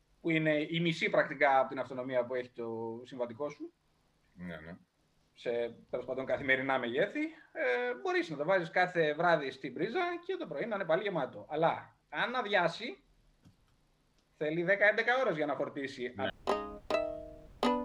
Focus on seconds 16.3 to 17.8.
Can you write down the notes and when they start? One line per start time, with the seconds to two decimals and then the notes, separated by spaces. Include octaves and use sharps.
16.47 C#3 G#3 D#4
16.90 D#3 E5
17.63 B3 D4 B4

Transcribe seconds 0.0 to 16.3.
που είναι η μισή πρακτικά από την αυτονομία που έχει το συμβατικό σου, Ναι, ναι. σε τέλος πάντων καθημερινά μεγέθη, ε, μπορείς να το βάζεις κάθε βράδυ στην πρίζα και το πρωί να είναι πάλι γεμάτο. Αλλά αν αδειάσει, θέλει 10-11 ώρες για να φορτίσει Ναι, από